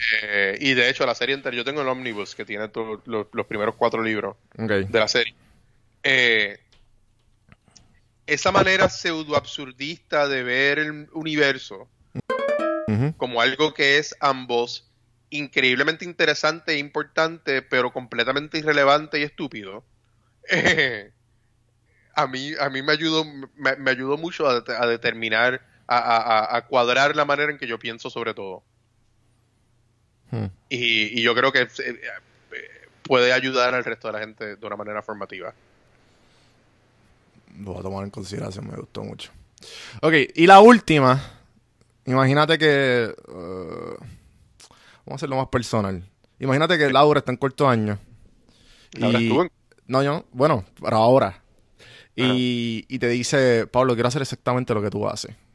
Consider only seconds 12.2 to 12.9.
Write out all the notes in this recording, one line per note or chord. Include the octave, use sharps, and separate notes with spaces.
C5
C#5
D5
E4 D#5